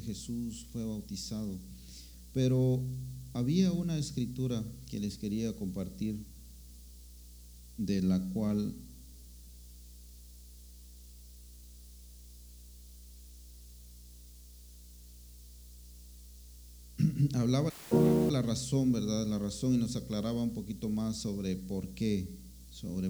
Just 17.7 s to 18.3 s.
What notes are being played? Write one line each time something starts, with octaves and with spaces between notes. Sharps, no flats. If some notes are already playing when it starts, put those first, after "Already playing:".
D#2 D#3 F#3 A#3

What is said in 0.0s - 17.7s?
Jesús fue bautizado. Pero había una escritura que les quería compartir, de la cual hablaba